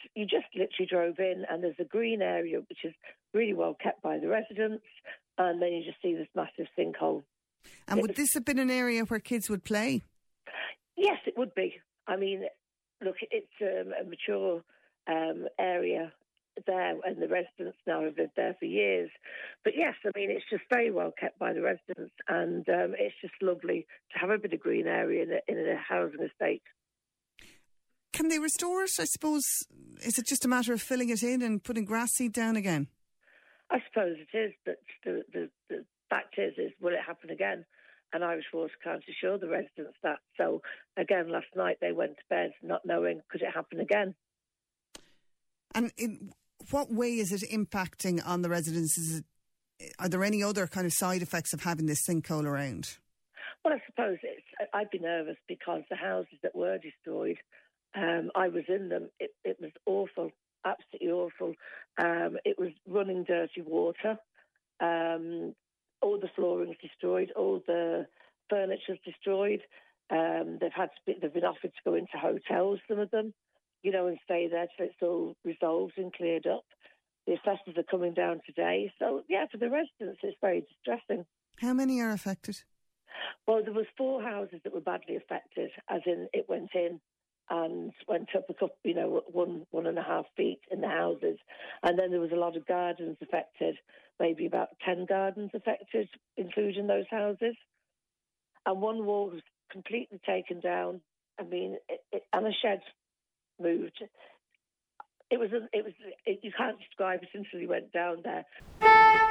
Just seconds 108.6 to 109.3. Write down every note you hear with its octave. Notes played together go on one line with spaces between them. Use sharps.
A4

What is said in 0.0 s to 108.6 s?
you just literally drove in, and there's a green area which is really well kept by the residents, and then you just see this massive sinkhole. And it would was, this have been an area where kids would play? Yes, it would be. I mean, look, it's um, a mature um, area there and the residents now have lived there for years. But yes, I mean, it's just very well kept by the residents and um, it's just lovely to have a bit of green area in a, in a housing estate. Can they restore it? I suppose, is it just a matter of filling it in and putting grass seed down again? I suppose it is, but the, the, the fact is, is will it happen again? And Irish Water can't assure the residents that. So again, last night they went to bed not knowing could it happen again. And in, what way is it impacting on the residents? It, are there any other kind of side effects of having this sinkhole around? Well, I suppose it's, I'd be nervous because the houses that were destroyed, um, I was in them. It, it was awful, absolutely awful. Um, it was running dirty water. Um, all the flooring's destroyed. All the furniture's destroyed. Um, they've had to be, they've been offered to go into hotels. Some of them you know, and stay there till it's all resolved and cleared up. The assessors are coming down today. So, yeah, for the residents, it's very distressing. How many are affected? Well, there was four houses that were badly affected, as in it went in and went up a couple, you know, one one and a half feet in the houses, and then there was a lot of gardens affected, maybe about ten gardens affected, including those houses, and one wall was completely taken down. I mean, it, it, and a shed moved. It was, a, it was, it, you can't describe it until you went down there.